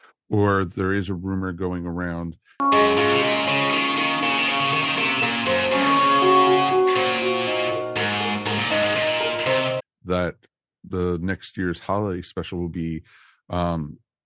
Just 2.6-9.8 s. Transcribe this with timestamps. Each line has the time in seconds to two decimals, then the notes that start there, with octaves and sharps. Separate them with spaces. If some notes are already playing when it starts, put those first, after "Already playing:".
Already playing: C#4 F4
2.72 F#2 G#3
2.97 G#2 F4
3.11 C3
3.22 A#2 G#3
3.47 C#3 C#4
3.72 D#3 A#3
3.97 D#3 A#3
4.22 C#3 A#3
4.38 D#3
4.48 C#3 C#4
4.60 C#3
4.73 D#3 A#3
4.84 D#3
4.98 C3 A#3
5.22 A#2 A#3
5.46 F#2 C5
5.72 F#2 C#4
5.86 D#3
5.97 C#3 C#4
6.22 F#4
6.47 F#4
6.71 F#4
6.96 A#2 C5
7.22 F#4
7.47 D#4
7.71 A#4
7.96 G#2 A#4
8.21 A#4
8.46 G#2 A#4
8.59 A#2
8.71 G#2 D#4
8.83 G#2
8.96 A#2 D#4
9.20 A#4
9.46 C3 C5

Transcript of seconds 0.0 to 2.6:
or there is a rumor going around